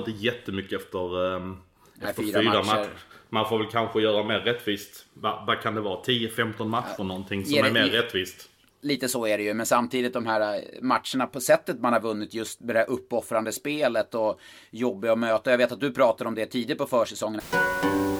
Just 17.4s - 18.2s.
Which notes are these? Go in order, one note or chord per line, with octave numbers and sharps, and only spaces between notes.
F#3 B4
G2